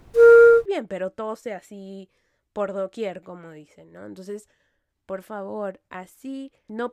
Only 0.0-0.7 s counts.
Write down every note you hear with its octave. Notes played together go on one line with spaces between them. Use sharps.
A#4